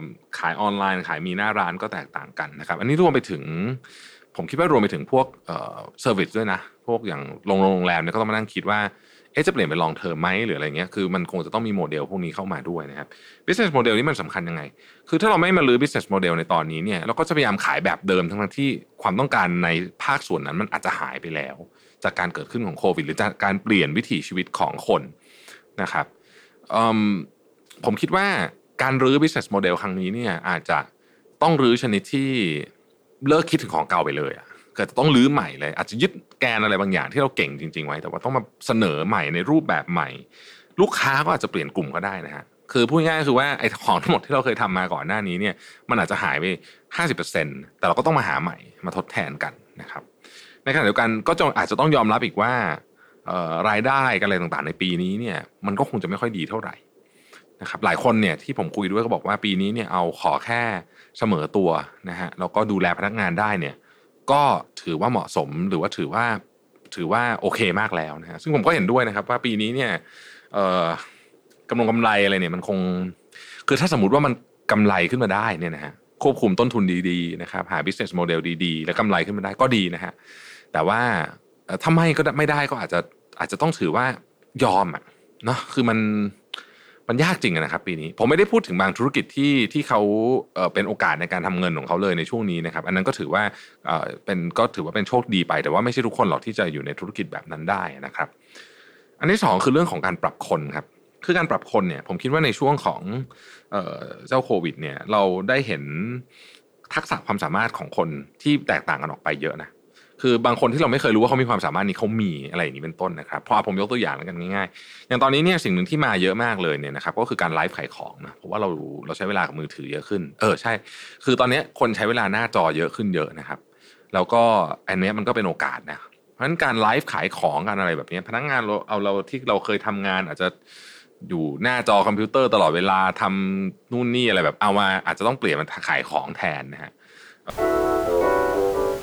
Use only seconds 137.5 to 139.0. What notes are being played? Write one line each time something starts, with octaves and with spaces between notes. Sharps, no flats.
D3 B3 E4 F#4 A4 E5
F2
G3 C#4 D4 E4 F#4 B4
G2
A3 C#4 D4 G4 B4